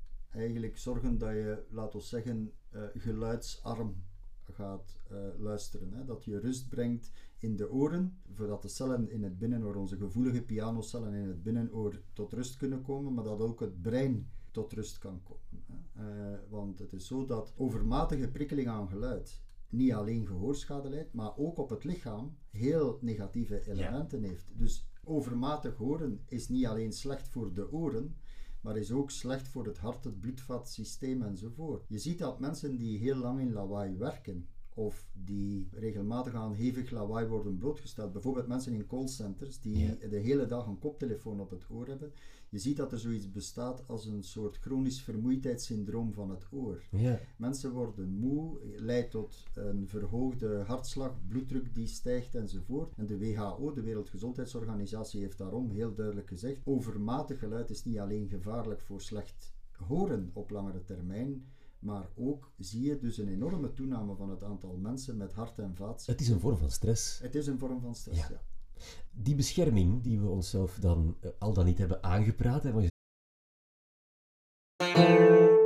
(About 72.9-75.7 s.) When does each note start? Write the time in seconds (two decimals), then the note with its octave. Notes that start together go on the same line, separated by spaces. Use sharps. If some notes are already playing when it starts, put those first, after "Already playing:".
74.80 F3
74.95 E3 F3 A3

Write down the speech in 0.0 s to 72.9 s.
eigenlijk zorgen dat je, laten we zeggen, eh, geluidsarm gaat eh, luisteren. Hè? Dat je rust brengt in de oren, voordat de cellen in het binnenoor, onze gevoelige pianocellen in het binnenoor, tot rust kunnen komen, maar dat ook het brein tot rust kan komen. Hè? Eh, want het is zo dat overmatige prikkeling aan geluid niet alleen gehoorschade leidt, maar ook op het lichaam heel negatieve elementen heeft. Dus overmatig horen is niet alleen slecht voor de oren, maar is ook slecht voor het hart, het bloedvatsysteem enzovoort. Je ziet dat mensen die heel lang in lawaai werken, of die regelmatig aan hevig lawaai worden blootgesteld, bijvoorbeeld mensen in callcenters die Ja. de hele dag een koptelefoon op het oor hebben, je ziet dat er zoiets bestaat als een soort chronisch vermoeidheidssyndroom van het oor. Ja. Mensen worden moe, leidt tot een verhoogde hartslag, bloeddruk die stijgt enzovoort. En de WHO, de Wereldgezondheidsorganisatie, heeft daarom heel duidelijk gezegd: overmatig geluid is niet alleen gevaarlijk voor slecht horen op langere termijn, maar ook zie je dus een enorme toename van het aantal mensen met hart- en vaatziekten. Het is een vorm van stress. Het is een vorm van stress, Ja. ja. Die bescherming die we onszelf dan eh, al dan niet hebben aangepraat, hè, want je